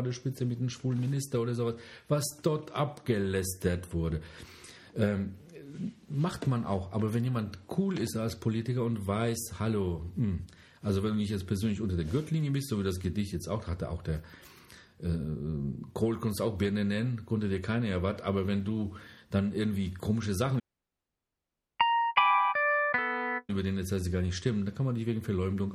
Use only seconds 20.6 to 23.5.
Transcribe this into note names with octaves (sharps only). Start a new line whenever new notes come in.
A#5
G5 G#5 B5 D6
D5
B3 A4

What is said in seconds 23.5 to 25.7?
über den jetzt gar nicht stimmen, dann kann man dich wegen Verleumdung